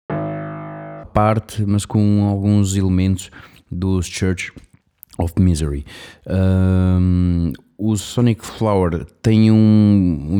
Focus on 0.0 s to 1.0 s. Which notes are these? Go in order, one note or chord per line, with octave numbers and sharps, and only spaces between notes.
G#1